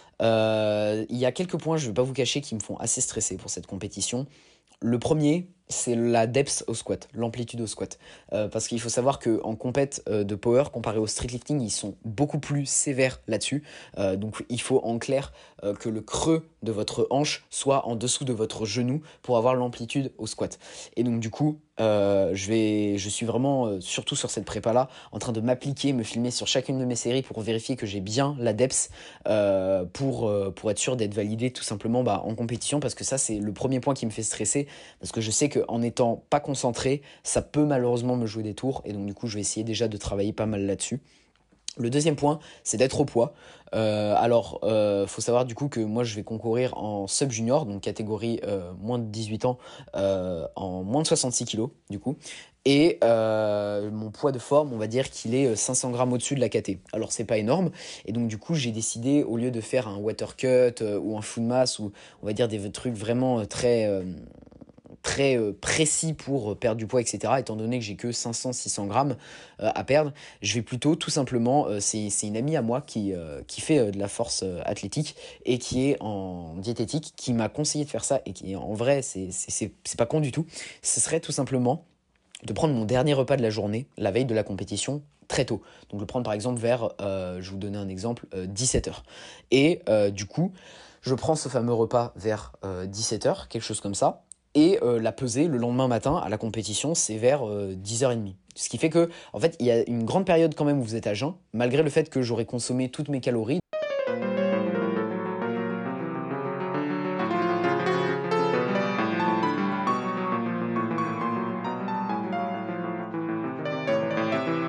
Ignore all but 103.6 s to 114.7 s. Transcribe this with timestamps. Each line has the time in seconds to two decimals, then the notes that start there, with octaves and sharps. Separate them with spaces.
103.73 D#5
103.82 D5
103.90 C#5
103.99 C5
104.07 A#2 B4
104.22 G3 C5
104.37 G3 C#5
104.52 A2 C5
104.66 F3
104.75 A#4
104.82 A2
104.96 A2 A4
105.11 F#3
105.19 A4
105.26 F#3
105.41 A#2 A#4
105.57 F#3
105.70 F#3
105.85 C3
106.00 E3
106.15 C3
106.31 C#3
106.45 F#3
106.60 F#3
106.74 D3
106.90 F#3
107.05 F#3
107.19 A2 F#4
107.31 F4
107.34 F3
107.42 F4
107.49 A2
107.64 C#3 F4
107.79 F3
107.86 F#4
107.94 C#3
108.08 C#3
108.24 F3
108.31 A4
108.39 C#3
108.53 B2 B4
108.68 G3
108.75 D5
108.83 G3
108.98 A2
109.12 F3
109.20 A5
109.28 A2
109.43 D3 B5
109.58 G3
109.72 G3
109.87 B2 C#6
110.02 F#3
110.17 F#3
110.32 A#2
110.46 F3
110.61 A#2
110.76 A2 C#6
110.91 E3
110.98 C#6
111.06 A2
111.21 A#2 C6
111.36 F#3
111.50 F#3
111.64 B2 A#5
111.80 G3
111.88 A5
111.95 G3
112.09 A2 G#5
112.24 F#3
112.33 F5
112.39 F#3
112.54 A2
112.68 F3
112.84 A2
112.99 A2
113.14 E3
113.29 A2
113.44 C3
113.59 D#3
113.65 D5
113.72 C3
113.87 A2 C#5
114.03 E3
114.11 D5
114.17 A2
114.32 C3 E5
114.47 E3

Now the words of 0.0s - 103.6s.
Euh, il y a quelques points, je vais pas vous cacher, qui me font assez stresser pour cette compétition. Le premier, c'est la depth au squat, l'amplitude au squat. Euh, parce qu'il faut savoir qu'en compète euh, de power, comparé au street lifting, ils sont beaucoup plus sévères là-dessus. Euh, donc il faut en clair que le creux de votre hanche soit en dessous de votre genou pour avoir l'amplitude au squat. Et donc du coup, je, suis vraiment, surtout sur cette prépa-là, en train de m'appliquer, me filmer sur chacune de mes séries pour vérifier que j'ai bien la depth pour, pour être sûr d'être validé tout simplement bah, en compétition. Parce que ça, c'est le premier point qui me fait stresser. Parce que je sais que en étant pas concentré, ça peut malheureusement me jouer des tours. Et donc du coup, je vais essayer déjà de travailler pas mal là-dessus. Le deuxième point, c'est d'être au poids. Euh, alors, euh, faut savoir du coup que moi je vais concourir en sub junior, donc catégorie euh, moins de 18 ans, en moins de 66 kilos du coup. Et mon poids de forme, on va dire qu'il est 500 grammes au-dessus de la KT. Alors c'est pas énorme. Et donc du coup j'ai décidé au lieu de faire un water cut ou un food mass ou on va dire des trucs vraiment très très précis pour perdre du poids, etc. Étant donné que j'ai que 500-600 grammes à perdre, je vais plutôt tout simplement, c'est une amie à moi qui, fait de la force athlétique et qui est en diététique, qui m'a conseillé de faire ça et qui en vrai, c'est pas con du tout. Ce serait tout simplement de prendre mon dernier repas de la journée, la veille de la compétition, très tôt. Donc le prendre par exemple vers, euh, je vous donner un exemple, 17h. Euh, et euh, du coup, je prends ce fameux repas vers 17h, quelque chose comme ça. Et la peser le lendemain matin à la compétition, c'est vers 10h30. Ce qui fait que, en fait, il y a une grande période quand même où vous êtes à jeun, malgré le fait que j'aurais consommé toutes mes calories.